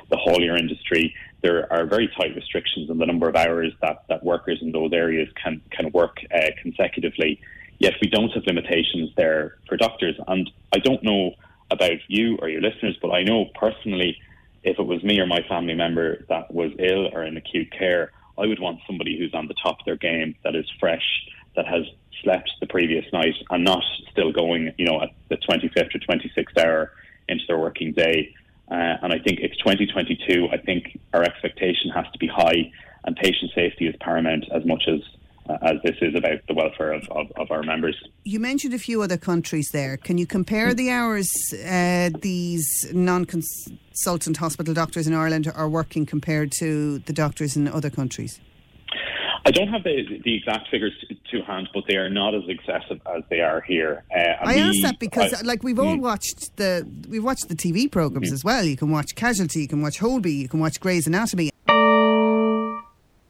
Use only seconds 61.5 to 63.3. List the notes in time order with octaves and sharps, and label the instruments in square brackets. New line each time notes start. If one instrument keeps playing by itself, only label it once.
[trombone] A3 [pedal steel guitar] D5 A#5